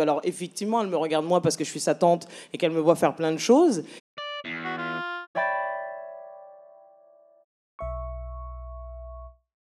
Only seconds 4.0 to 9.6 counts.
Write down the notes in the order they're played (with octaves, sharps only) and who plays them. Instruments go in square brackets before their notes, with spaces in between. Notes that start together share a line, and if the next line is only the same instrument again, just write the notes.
[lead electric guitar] D5
E2
[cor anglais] F#4
F4
[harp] C#5 D5 E5 G5 B5 A6
[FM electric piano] B1 E5 C#6